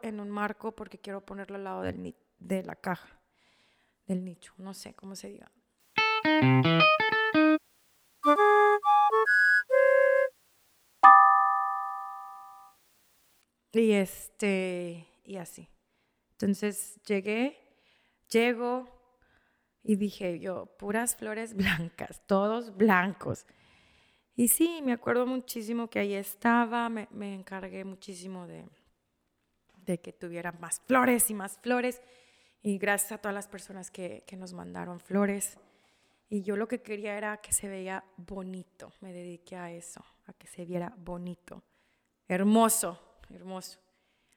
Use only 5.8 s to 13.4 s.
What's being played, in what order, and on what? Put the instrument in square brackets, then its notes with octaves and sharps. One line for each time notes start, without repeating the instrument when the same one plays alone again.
[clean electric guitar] A4
D#4
C3
E3
D#5
A4
A4
D#4
[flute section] D4 D6
G#4 D6
G#5 D6
A4 C#6
F#6 G#6
C5 C#5
[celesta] G5 B5 D6 D#6 A6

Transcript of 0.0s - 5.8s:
en un marco porque quiero ponerlo al lado del, de la caja, del nicho, no sé cómo se diga.